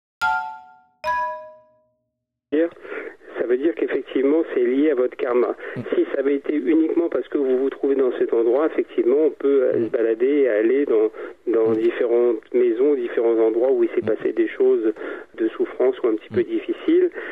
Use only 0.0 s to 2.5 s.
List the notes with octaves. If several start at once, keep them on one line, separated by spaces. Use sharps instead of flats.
F#5 A5 F6
D#5 B5 G#6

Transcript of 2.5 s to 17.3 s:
dire? Ça veut dire qu'effectivement c'est lié à votre karma. Mm. Si ça avait été uniquement parce que vous vous trouvez dans cet endroit, effectivement on peut euh, Mm. se balader et aller dans, dans différentes maisons, différents endroits où il s'est passé des choses de souffrance ou un petit peu difficiles.